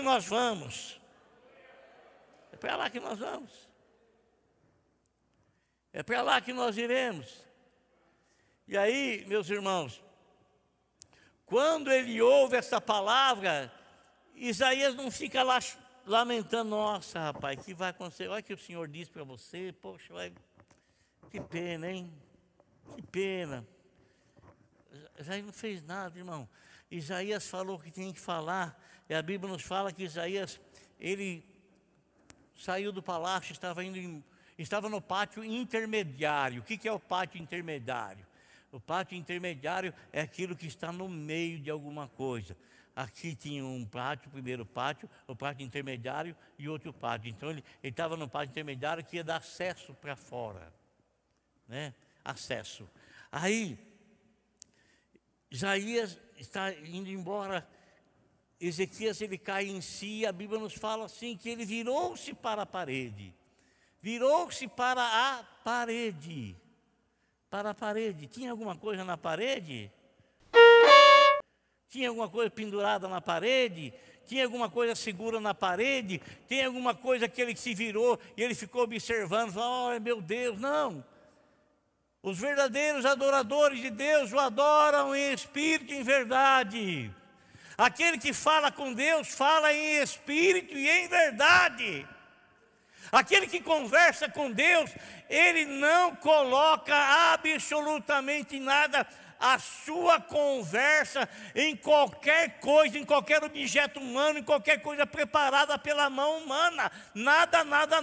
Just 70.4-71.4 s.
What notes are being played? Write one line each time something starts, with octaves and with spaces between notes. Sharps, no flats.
A#4
C#5 D5